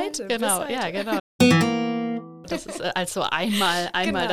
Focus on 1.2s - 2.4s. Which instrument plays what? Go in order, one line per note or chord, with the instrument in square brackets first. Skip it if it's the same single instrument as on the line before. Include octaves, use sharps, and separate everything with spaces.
[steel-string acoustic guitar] B3
E3
A#3